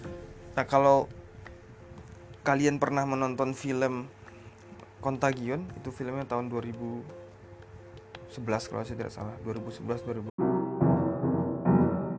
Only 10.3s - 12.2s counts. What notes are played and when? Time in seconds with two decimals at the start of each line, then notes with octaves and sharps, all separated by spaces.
10.38 C2 C3 F#3
10.81 F#1 E2 C3 E3
11.22 F#1 E2 C3 E3
11.65 F#1 E2 B2 G3